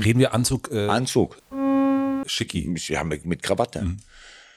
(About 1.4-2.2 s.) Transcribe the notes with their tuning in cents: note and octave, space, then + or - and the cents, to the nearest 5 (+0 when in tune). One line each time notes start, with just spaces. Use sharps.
C#4 -35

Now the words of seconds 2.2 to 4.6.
Schicki. Wir haben mit, mit Krawatte.